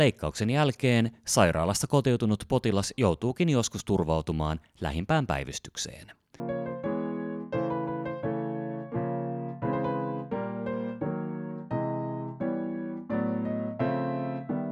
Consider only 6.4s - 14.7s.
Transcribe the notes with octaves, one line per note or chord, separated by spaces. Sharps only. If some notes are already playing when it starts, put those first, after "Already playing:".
Already playing: C#3 F3 A#3
C#5
C5
E3 G#3 B3 C#5
C#3 E3 A3 C5
B4
B4
C5
C#3 E3 A3 C#5
C#3 F3 A#3
C#3 E3 G#3 C4 B4
C5
B4
A#2 G3 A#3 A#4
C5
D#3 F#3 A#3 C#5
C3 E3 G#3 D#5
E3 G3 B3 C#5
A2 F#3 B3 D5
D#5
C#3 F3 A3 C4 E5
D#3 G3 B3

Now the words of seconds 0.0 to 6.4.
leikkauksen jälkeen sairaalasta kotiutunut potilas joutuukin joskus turvautumaan lähimpään päivystykseen.